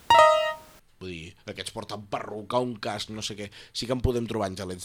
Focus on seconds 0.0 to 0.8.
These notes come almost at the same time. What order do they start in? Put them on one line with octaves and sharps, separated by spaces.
A#5 E5 D#5